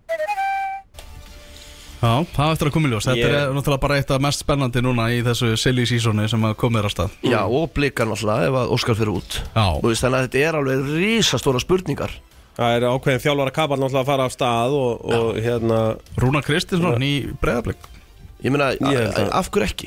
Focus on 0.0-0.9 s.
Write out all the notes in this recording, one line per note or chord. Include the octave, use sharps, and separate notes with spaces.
E5
D#5
G#5
G5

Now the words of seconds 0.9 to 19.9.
Já, það eftir að koma í ljós Þetta Ég- er náttúrulega bara eitt af mest spennandi núna í þessu silly seasoni sem er á stað Já, og blikar náttúrulega ef að Óskar fyrir út Já. Þú veist, Þannig að þetta er alveg risastóra spurningar Það er ákveðin þjálfara kapall náttúrulega að fara af stað og, og hérna Rúna Kristinsson í breyðablík Ég meina, Ég held að- af hverju ekki?